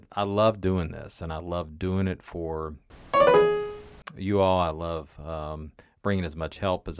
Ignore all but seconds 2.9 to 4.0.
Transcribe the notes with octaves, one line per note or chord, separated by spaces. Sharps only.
C#5
D5
B4
G#4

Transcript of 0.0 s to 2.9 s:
I love doing this, and I love doing it for